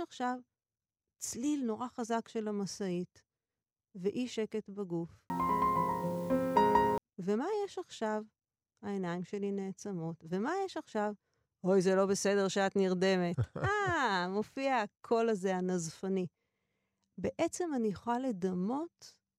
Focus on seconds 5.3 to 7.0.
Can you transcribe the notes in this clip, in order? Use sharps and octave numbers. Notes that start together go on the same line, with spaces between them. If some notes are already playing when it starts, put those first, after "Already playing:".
Already playing: F3 C4 A#5
C6
G#3 B5
C6
F3 B5
A#5
F3
C4
G#3 A#5
A#5